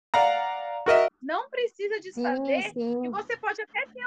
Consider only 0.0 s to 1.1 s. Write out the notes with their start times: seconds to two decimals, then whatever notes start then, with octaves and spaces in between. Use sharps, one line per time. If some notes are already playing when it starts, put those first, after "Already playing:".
0.14 D5 F5 F#5 A#5
0.86 F#4 A#4 D#5 E5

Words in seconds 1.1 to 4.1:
não precisa desfazer, Sim, sim. e você pode até ter